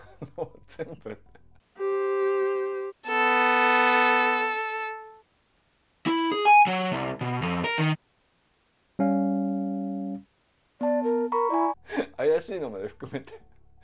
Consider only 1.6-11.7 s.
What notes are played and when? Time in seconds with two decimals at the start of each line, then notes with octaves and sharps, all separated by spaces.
1.79 G4 C5
3.07 B3 A4
6.07 E4
6.32 G#4
6.45 G#5
6.67 F#3
6.92 C2
7.21 B2
7.42 F2
7.64 A#4
7.78 D#3
8.99 G3 C#4 F5
10.81 B3 D5 A5
11.03 A#4
11.32 A#4 A#5 B5 C#6
11.50 E4 D5 G#5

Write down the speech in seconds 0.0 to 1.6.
う 全部